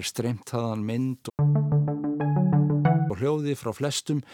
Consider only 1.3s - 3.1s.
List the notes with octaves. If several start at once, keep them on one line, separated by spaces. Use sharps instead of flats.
D3
A3
D3
D3
D3
D3 G#5
F#3
D3
D3
E3 F#5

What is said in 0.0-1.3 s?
streymt þaðan mynd